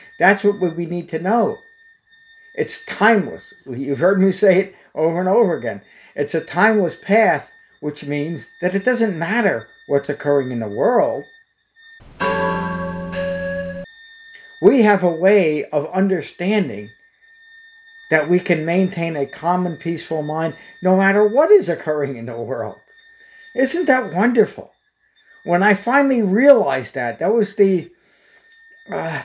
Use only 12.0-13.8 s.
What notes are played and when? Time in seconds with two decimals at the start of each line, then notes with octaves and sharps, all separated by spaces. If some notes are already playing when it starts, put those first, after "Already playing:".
12.21 F2 G3 A4 C#5 B5 C#6 G6
13.13 C#5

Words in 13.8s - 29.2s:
We have a way of understanding that we can maintain a calm and peaceful mind no matter what is occurring in the world. Isn't that wonderful? When I finally realized that, that was the uh,